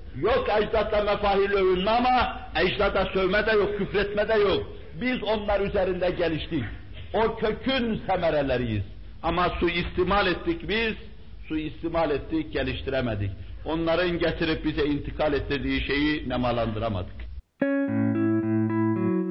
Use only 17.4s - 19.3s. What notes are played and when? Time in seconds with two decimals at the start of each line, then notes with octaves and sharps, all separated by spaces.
17.62 C#4 C#5
17.88 A2
18.15 E4
18.43 A2
18.70 E4
18.96 F#3